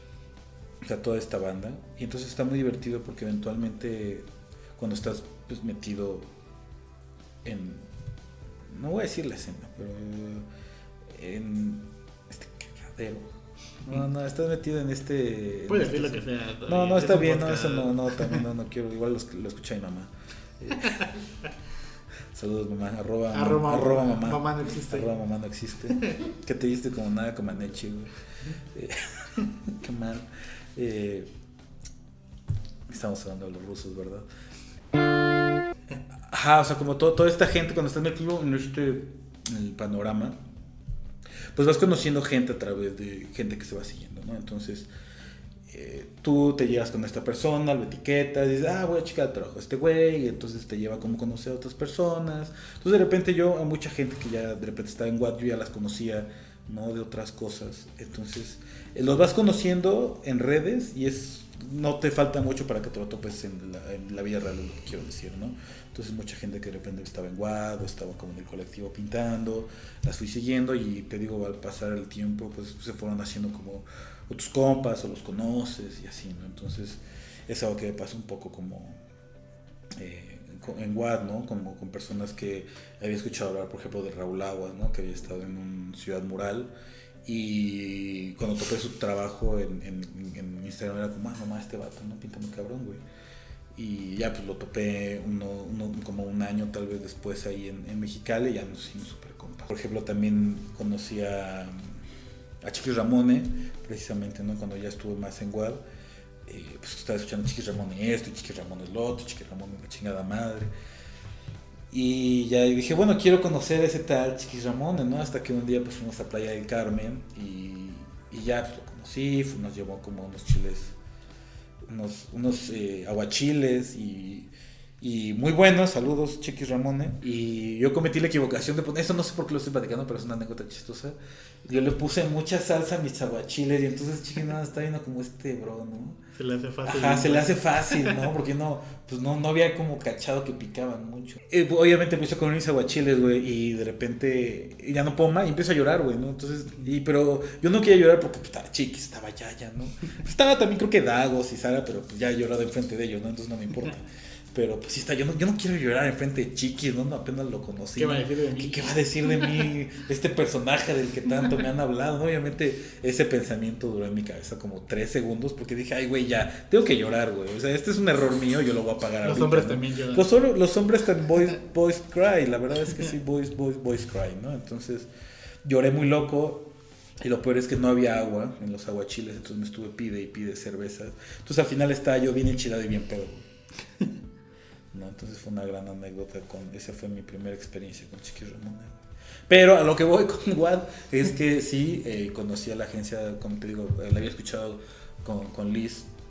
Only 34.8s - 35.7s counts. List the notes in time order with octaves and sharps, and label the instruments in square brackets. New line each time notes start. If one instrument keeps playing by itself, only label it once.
[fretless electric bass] D3 [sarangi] F4